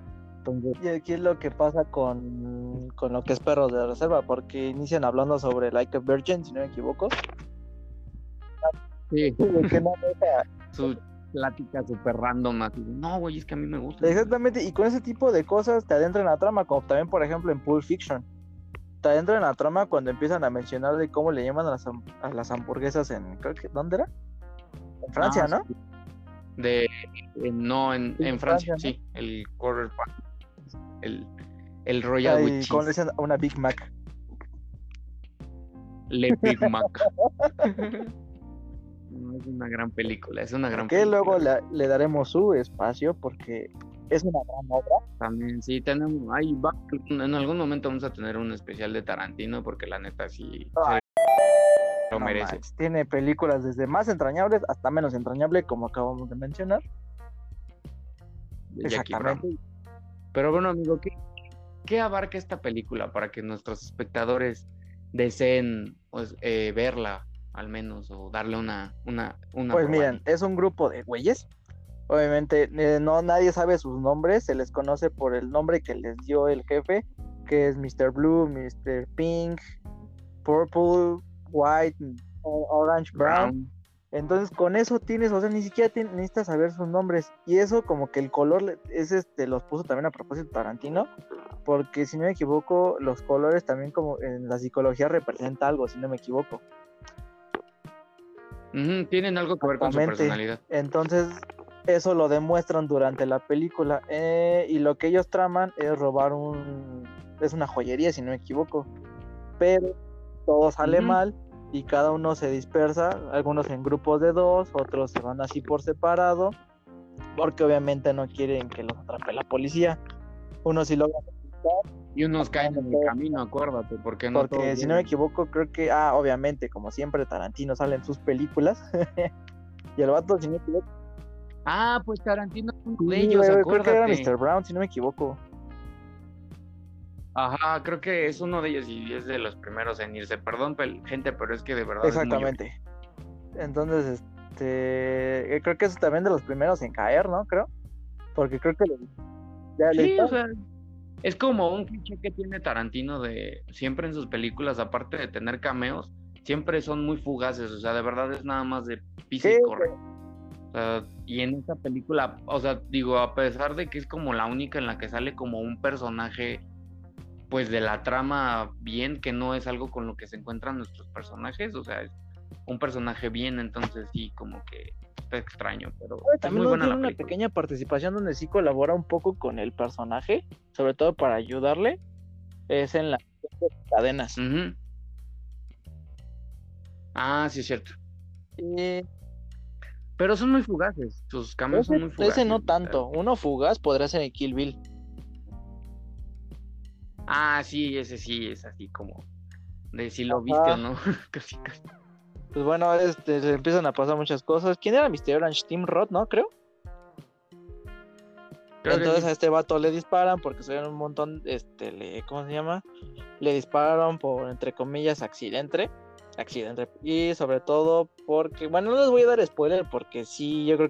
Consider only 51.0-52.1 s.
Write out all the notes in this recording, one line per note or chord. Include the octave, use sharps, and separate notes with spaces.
E5
G5
D5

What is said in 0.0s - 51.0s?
Entonces, Y aquí es lo que pasa con, con lo que es Perros de Reserva, porque inician hablando sobre Like a Virgin, si no me equivoco. sí, De que no su plática súper random, así, no, güey, es que a mí me gusta. Exactamente, y con ese tipo de cosas te adentran en la trama, como también, por ejemplo, en Pulp Fiction. Te adentran en la trama cuando empiezan a mencionar de cómo le llaman a las, a las hamburguesas en, creo que, ¿dónde era? En Francia, Ah, ¿no? sí. De, eh, no, en, Sí, en Francia, Francia, sí, el quarter el, el Royal with como le dicen una Big Mac. Le Big Mac. No, es una gran película, es una gran Que película. luego le, le daremos su espacio porque es una gran obra. También, sí, tenemos, ahí va, en algún momento vamos a tener un especial de Tarantino porque la neta sí se